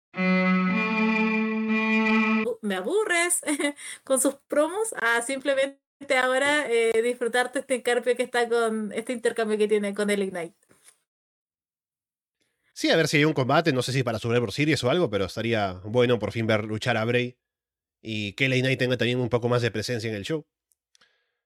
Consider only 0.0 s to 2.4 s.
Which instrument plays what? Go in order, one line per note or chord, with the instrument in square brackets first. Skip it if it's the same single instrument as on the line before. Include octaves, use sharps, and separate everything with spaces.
[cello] F#3
A3
A3